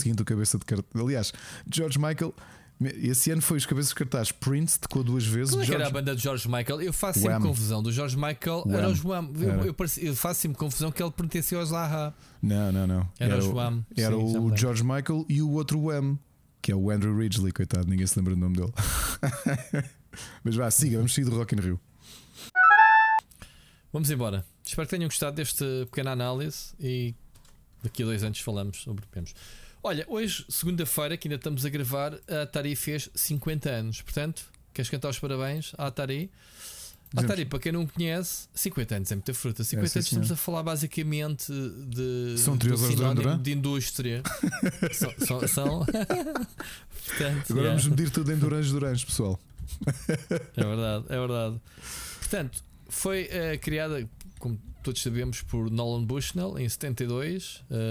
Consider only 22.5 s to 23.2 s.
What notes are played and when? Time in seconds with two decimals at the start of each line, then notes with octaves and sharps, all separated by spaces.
22.56 F#5
22.63 E6
22.70 G#5
22.77 A5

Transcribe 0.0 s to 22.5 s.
seguinte o cabeça de cartaz. Aliás, George Michael, esse ano foi os cabeças de cartaz. Prince tocou duas vezes. Qual é que era a George- banda de George Michael? Eu faço sempre Wham. confusão. Do George Michael era Wham. os Wham. Eu, Era. eu faço sempre confusão que ele pertencia aos Zaha. Não, não, não. Era os o, Wham. era Sim, o. George Michael e o outro Wham, que é o Andrew Ridgely, coitado, ninguém se lembra do nome dele. Mas vá, siga, vamos seguir do Rock in Rio.